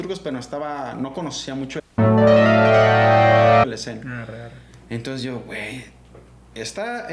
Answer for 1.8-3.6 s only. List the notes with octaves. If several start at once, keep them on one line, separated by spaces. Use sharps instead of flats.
A2 F#3 A3
D5
D#5
E5
F5
G5
F#5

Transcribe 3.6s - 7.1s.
el escena. Arre, arre. Entonces yo, güey, está